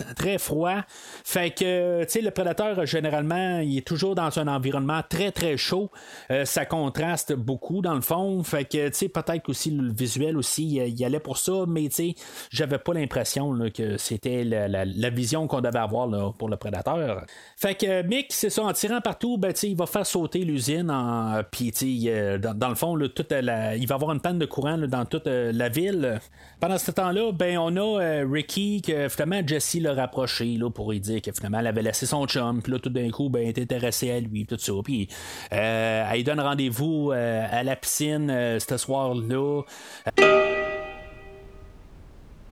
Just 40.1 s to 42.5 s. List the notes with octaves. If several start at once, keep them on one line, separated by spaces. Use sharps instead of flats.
G4 D#5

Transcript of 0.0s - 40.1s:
très froid. Fait que, tu sais, le prédateur, généralement, il est toujours dans un environnement très, très chaud. Euh, ça contraste beaucoup, dans le fond. Fait que, tu sais, peut-être aussi le visuel aussi, il allait pour ça, mais tu sais, j'avais pas l'impression que c'était la, vision qu'on devait avoir pour le prédateur. Fait que Mick, c'est ça, en tirant partout, ben, tu il va faire sauter l'usine, en... puis tu euh, dans, le fond, il va avoir une panne de courant dans toute euh, la ville. Pendant ce temps-là, ben, on a euh, Ricky que finalement Jesse l'a rapproché là, pour lui dire que finalement elle avait laissé son chum, puis là tout d'un coup, ben, elle est intéressée à lui, tout ça. Puis euh, elle donne rendez-vous euh, à la piscine euh, ce soir-là.